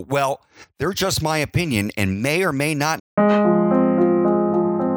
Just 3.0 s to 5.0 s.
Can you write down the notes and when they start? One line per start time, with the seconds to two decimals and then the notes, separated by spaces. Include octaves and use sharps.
3.17 G#3
3.45 F3
3.71 C4
3.98 F4
4.25 G#3
4.53 F3
4.79 C4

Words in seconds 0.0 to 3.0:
well, they're just my opinion and may or may not